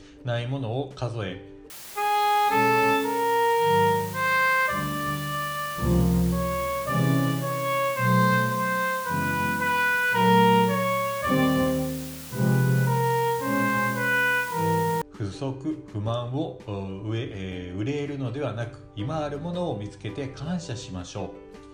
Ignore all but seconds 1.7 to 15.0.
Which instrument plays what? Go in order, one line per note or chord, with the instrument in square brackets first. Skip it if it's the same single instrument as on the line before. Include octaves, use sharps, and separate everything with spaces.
[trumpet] G#4
[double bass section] B2 G#3 C#4 [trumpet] A4
[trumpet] A#4
[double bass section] G#2 D#3 F#3
[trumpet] C5
[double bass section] D2 D3 G3 [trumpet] D5
[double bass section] C#2 C3 F3 A#3
[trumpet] C#5
[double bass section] C3 E3 G#3 C#4 [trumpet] D5
[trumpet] C#5
[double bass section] B2 F#3 A3 [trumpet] C5
[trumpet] C5
[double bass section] F#2 C#3 E3 G#3 B3 [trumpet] B4
[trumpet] B4
[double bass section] A#2 F#3 A3 [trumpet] A#4
[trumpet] C#5
[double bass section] D#2 D#3 G3 C4 [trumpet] D5
[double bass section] C3 F3 G#3 [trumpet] B4
[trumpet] A#4
[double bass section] B2 G#3 C#4 [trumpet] C5
[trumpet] B4
[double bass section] G#2 E3 G3 [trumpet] A#4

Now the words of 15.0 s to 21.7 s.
不足不満を憂えるのではなく今あるものを見つけて感謝しましょ